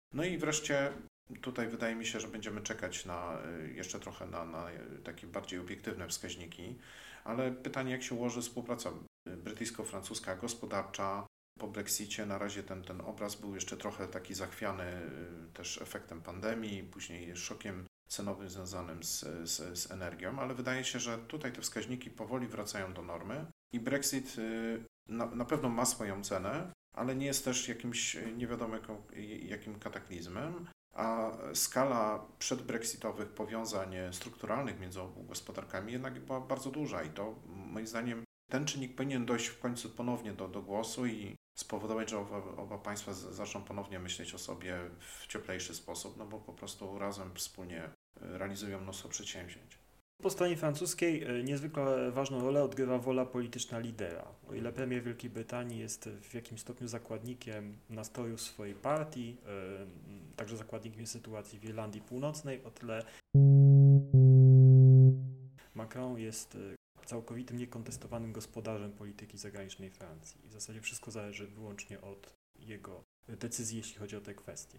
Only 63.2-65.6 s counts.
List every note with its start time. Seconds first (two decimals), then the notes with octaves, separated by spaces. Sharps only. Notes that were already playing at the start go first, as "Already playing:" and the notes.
63.34 C#3
64.13 C3